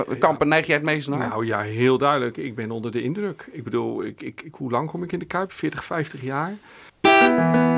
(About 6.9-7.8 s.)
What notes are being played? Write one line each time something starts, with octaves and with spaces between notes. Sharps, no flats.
E4 G4
B3
E3
B3